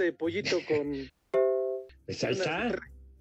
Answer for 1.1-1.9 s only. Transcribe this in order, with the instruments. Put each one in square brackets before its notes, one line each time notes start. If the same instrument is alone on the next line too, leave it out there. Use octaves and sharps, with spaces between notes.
[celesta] G4 C5 E5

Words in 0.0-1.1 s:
de pollito con.